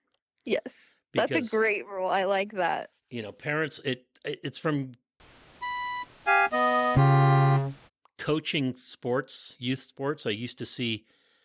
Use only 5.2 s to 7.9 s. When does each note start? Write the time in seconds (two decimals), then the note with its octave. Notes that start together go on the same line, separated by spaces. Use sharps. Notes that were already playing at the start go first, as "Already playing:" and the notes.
5.62 B5
6.27 G4 F5 G#5
6.52 B3 D#5
6.97 C#3 F4 G4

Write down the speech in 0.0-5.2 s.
Yes. Because, That's a great rule. I like that. You know, parents it it's from